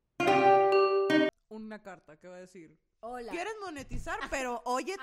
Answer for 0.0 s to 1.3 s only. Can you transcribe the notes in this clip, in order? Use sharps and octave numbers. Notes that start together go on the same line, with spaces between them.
F4
G4 D5
G4
D#4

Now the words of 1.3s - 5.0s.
una carta que va a decir. Hola. Quieres monetizar, pero óyete.